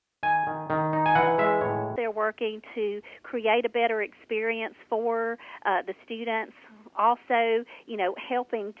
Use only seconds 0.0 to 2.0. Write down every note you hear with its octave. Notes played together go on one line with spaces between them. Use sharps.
D#3 G#5
D#3
D#3
D#4
G#5
E3 F#5
G#3 E5
A2 C#5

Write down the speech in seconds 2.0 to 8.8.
there working to create a better experience for uh, the students, also, you know, helping